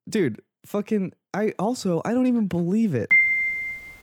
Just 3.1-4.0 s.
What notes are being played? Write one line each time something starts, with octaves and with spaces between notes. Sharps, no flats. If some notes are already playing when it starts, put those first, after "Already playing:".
C7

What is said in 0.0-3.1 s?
Dude, fucking I also I don't even believe it.